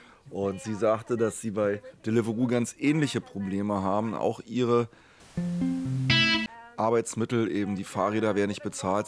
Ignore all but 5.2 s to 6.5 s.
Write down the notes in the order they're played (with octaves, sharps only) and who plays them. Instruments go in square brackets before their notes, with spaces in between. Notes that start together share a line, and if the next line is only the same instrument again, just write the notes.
[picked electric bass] F3
C4
C3
[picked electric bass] A3 [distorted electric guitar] E4